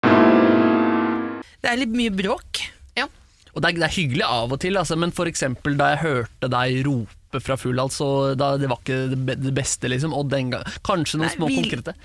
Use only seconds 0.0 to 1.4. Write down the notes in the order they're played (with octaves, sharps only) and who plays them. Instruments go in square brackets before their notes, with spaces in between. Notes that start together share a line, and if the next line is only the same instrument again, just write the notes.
[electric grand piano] G#2 B2 A#3 C4 E4 F4